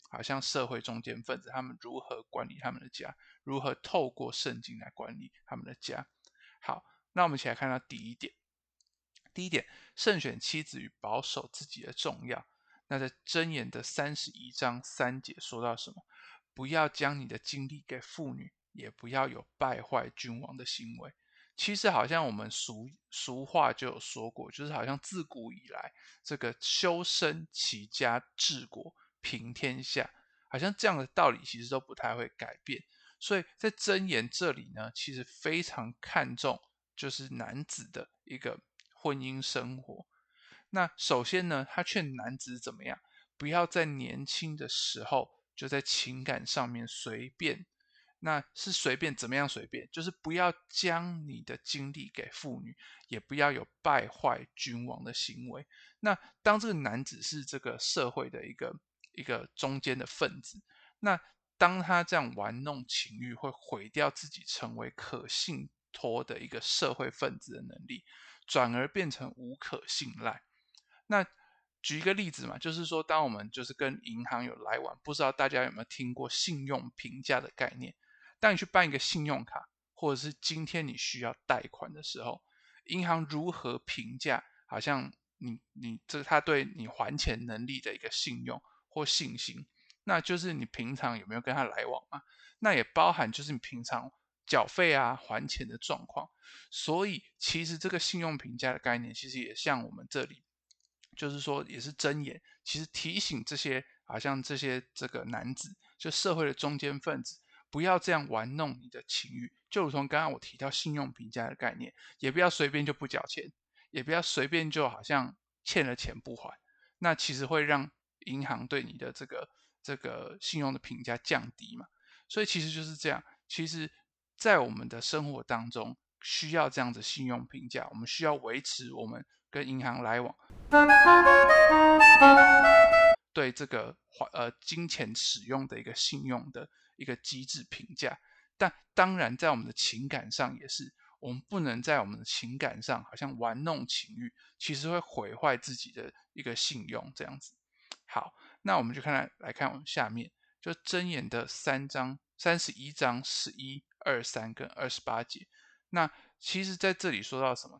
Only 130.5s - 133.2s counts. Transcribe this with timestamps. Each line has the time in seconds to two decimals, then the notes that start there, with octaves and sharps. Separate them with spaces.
130.72 D4
130.89 G#5
131.06 F4
131.26 C#5
131.49 D#5
131.70 D#4
132.00 A5
132.21 C#4
132.37 F#5
132.64 E5
132.92 E5